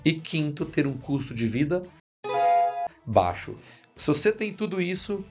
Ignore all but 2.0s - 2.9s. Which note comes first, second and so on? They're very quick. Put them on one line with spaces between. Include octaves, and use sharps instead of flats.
G#4 B4 F5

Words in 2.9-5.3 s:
baixo. Se você tem tudo isso,